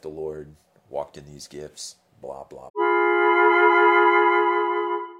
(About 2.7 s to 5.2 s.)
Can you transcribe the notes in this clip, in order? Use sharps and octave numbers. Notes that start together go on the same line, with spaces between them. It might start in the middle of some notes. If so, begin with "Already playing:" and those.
F4 G#4 B5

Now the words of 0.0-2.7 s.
the Lord, walked in these gifts, blah, blah,